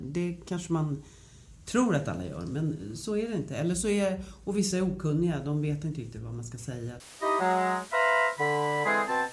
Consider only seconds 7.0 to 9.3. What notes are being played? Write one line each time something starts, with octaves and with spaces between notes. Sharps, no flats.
D#4 E4 G4 D#5
F#3 G#3
B4 C5 E5 F5 A#5 B5
D3 B5
D3 E3 G#3 C4 G#4
B2 C4 A5